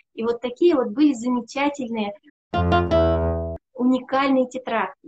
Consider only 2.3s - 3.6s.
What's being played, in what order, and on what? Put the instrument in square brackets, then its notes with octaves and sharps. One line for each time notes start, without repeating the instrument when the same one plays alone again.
[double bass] F2 [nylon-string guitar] F4
[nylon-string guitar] F4
[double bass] E2 [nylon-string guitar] E4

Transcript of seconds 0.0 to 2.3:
И вот такие вот были замечательные,